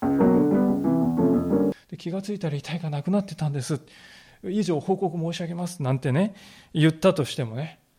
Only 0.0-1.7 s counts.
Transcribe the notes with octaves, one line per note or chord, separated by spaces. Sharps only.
C#2
B2 F#3 A#3
D3
G3 B3
C#2
C3 E3
E2
C3 F3 A3 C#4
F2
D3 G3 A#3 C#4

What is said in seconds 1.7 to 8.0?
で気がついたら遺体がなくなってたんです。以上報告申し上げます。なんてね、言ったとしてもね、